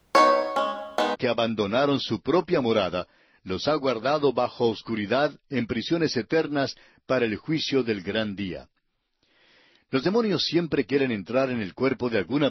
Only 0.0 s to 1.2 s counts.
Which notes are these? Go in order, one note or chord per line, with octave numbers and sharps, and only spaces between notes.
F#3 B3 D#4 C#5
G#3 C#4
D#3 G#3 B3 D#4